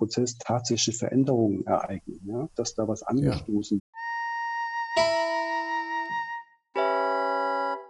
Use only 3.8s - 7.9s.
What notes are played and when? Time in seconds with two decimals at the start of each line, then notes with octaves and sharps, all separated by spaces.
3.96 A#5
4.97 E4 B5
6.76 C#4 G4 B4 E5 B5